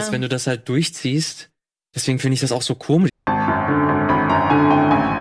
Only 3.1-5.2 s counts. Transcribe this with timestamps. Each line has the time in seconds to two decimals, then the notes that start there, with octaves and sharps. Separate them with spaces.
3.27 G#1 A5
3.48 F#2
3.68 D3
3.89 G#1
4.09 G#1 B5
4.30 F#2 A#5
4.50 D3 G#5
4.70 G#1 G5
4.91 A1 G#5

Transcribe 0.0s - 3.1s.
Dass wenn du das halt durchziehst, deswegen finde ich das auch so komisch.